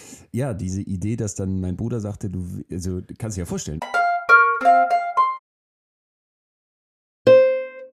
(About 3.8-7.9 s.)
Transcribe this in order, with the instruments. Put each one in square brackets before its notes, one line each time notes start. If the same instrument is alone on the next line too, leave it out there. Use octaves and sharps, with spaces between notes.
[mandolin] B5
F5
A#4 C#6 F6
C4 F5
F5
C6
[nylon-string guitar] C5